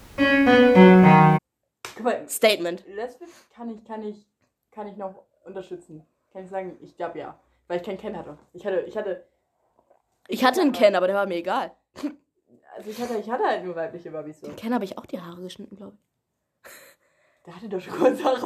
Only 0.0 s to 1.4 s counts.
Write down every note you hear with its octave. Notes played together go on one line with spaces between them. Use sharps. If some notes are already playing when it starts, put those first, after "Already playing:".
C#4
B3
F#3
D#3